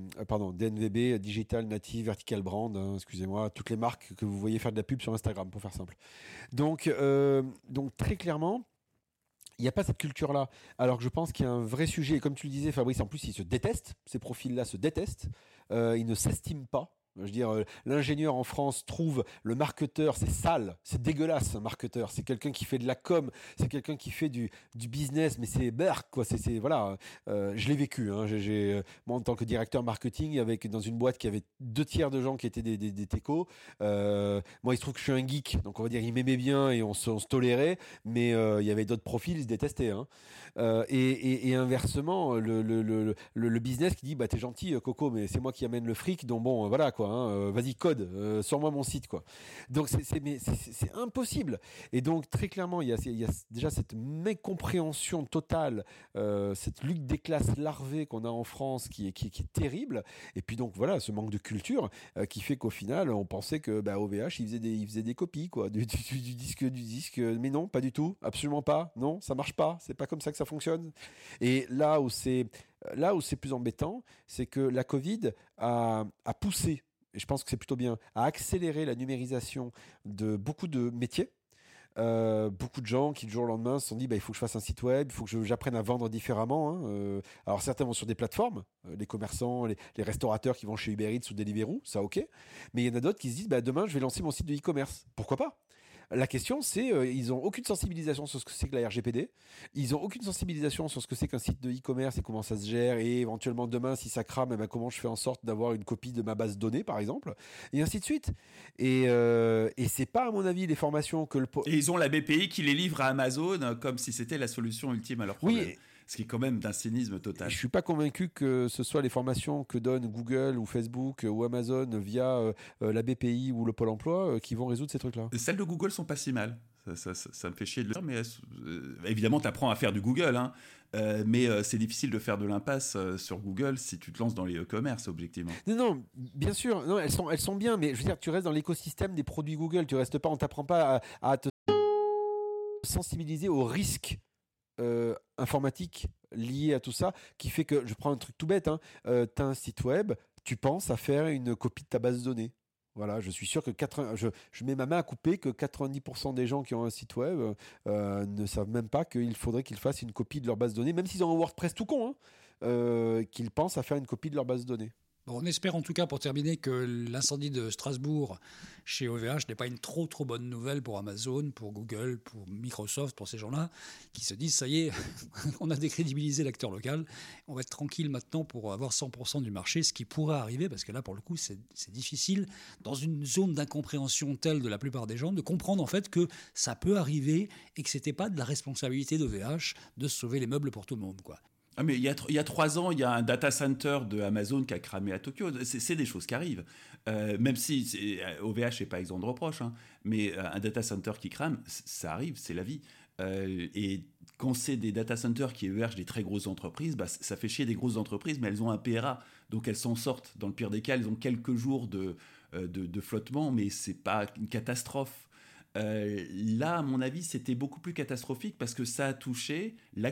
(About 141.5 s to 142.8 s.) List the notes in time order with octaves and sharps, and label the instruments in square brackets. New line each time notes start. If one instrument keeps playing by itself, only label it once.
[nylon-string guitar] G#4